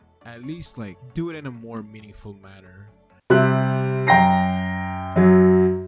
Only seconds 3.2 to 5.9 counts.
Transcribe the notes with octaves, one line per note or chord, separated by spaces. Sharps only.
C3 G3 E5 F#6
F#2 G5 A#5 A#6 C7
F#2 F#3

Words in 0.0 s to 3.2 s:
at least like do it in a more meaningful manner